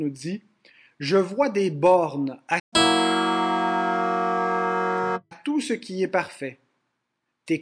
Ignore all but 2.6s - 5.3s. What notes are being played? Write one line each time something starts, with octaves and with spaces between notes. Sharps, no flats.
F#3 A#3 E4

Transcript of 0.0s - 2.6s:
nous dit Je vois des bornes à